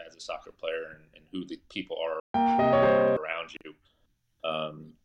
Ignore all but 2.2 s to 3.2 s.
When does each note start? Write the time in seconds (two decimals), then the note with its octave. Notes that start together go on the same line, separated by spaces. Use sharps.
2.34 A#3 G5
2.58 C3 D#5
2.73 C#5
2.82 G3 C5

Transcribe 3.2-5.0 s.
around you um,